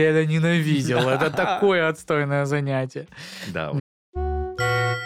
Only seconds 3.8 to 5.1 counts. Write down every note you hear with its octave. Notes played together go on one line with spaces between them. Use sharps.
D2 F#4
A#2 F#4 B4 F6 B6